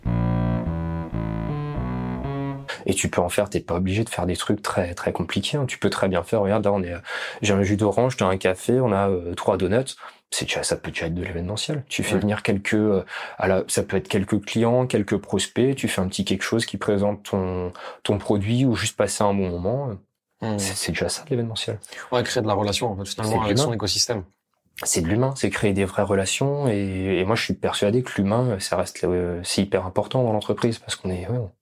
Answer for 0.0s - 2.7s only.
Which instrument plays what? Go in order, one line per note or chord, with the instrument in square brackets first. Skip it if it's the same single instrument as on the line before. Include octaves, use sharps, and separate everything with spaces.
[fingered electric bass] A#1
E2
A1
D3
B1
C#3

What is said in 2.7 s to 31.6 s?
et tu peux en faire t'es pas obligé de faire des trucs très très compliqués hein. tu peux très bien faire regarde là on est euh, j'ai un jus d'orange t'as un café on a euh, trois donuts c'est déjà ça peut déjà être de l'événementiel tu fais venir quelques euh, à la, ça peut être quelques clients quelques prospects tu fais un petit quelque chose qui présente ton ton produit ou juste passer un bon moment Hmm. c'est déjà ça de l'événementiel Ouais, créer de la relation, en fait, finalement, avec son écosystème. C'est de l'humain, c'est créer des vraies relations et, et moi je suis persuadé que l'humain ça reste euh, c'est hyper important dans l'entreprise parce qu'on est ouais,